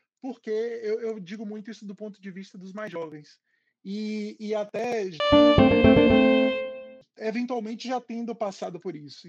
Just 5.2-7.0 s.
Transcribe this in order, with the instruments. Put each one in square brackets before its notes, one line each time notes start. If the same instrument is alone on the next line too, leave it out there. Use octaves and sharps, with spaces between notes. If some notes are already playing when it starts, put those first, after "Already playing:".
Already playing: [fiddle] D5
[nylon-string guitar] A#3 D4
[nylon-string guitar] A3 C4 [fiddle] C5
[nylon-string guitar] A#3 D4
A3 C4
A#3 D4
A3 C4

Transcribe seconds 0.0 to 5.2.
Porque eu, eu digo muito isso do ponto de vista dos mais jovens. E, e, até